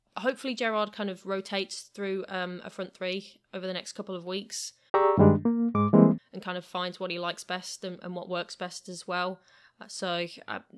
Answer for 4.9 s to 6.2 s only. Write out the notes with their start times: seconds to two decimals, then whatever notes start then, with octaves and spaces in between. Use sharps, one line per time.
4.94 G4 G#4 D5 A#5 C#6 E6
5.18 G2 D#3 G3 G#3 D4
5.45 A#3
5.74 G#2 G#3 D6
5.93 E3 G3 G#3 A#3 C4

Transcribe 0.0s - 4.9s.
hopefully Gerrard kind of rotates through um, a front three over the next couple of weeks